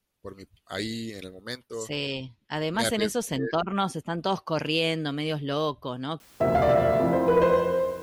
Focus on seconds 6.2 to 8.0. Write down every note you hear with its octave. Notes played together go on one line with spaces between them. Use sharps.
E1 D2 C3 F3 E5
F5
D5
E5
F1 F2 E3
C5
B4
C5